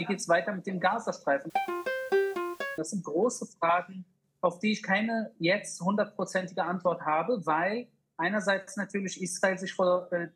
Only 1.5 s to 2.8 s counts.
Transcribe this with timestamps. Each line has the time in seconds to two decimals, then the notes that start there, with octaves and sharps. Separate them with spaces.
1.55 G5
1.68 F4
1.86 C5
2.12 G4
2.36 F4
2.60 C#5